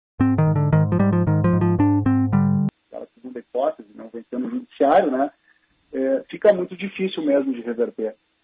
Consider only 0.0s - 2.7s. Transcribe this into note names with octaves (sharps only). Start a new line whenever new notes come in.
G#2 C4
D#3
G#2
D3
G#2 D#3
F3
G#2 G3
F3
G#2 D#3
F3
G#2
F3
G#2 D4
G#2 C4
D3 G3